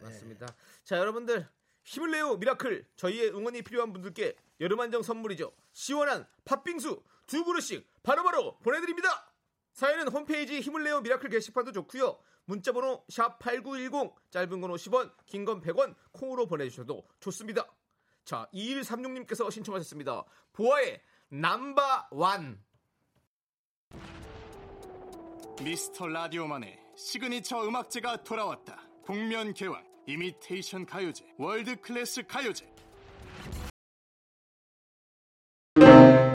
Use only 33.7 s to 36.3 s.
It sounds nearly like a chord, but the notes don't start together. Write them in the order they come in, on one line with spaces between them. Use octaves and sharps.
D#3 C4 C3